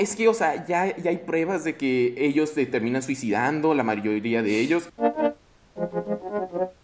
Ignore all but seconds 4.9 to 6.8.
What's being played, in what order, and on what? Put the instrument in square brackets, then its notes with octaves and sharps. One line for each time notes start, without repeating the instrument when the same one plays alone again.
[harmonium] A#3 D4
D#4
A#3 D4
F3 G#3
F3 G#3
F3 G#3
F#3
G#3
F#3
F3
F#3